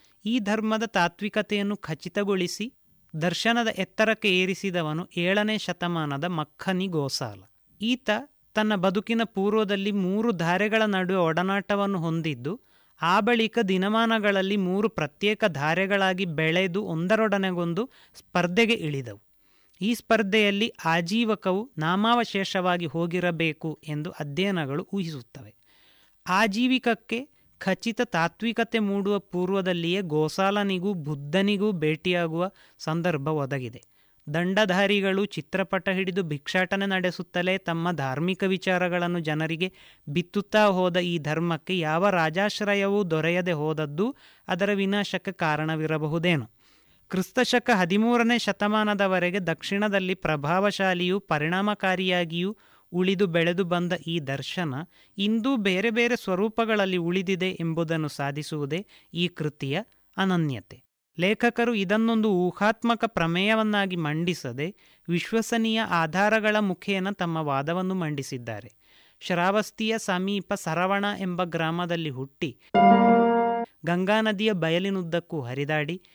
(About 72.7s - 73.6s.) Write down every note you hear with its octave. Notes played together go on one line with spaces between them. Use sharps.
G3 F5
A#3
A#3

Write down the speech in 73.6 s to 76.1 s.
ಗಂಗಾ ನದಿಯ ಬಯಲಿನುದ್ದಕ್ಕೂ ಹರಿದಾಡಿ